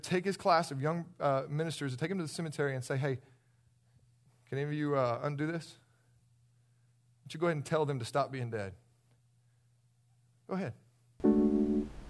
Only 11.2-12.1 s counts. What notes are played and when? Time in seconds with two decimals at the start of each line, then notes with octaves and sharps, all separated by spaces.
11.24 G#3 A3 D4 F#4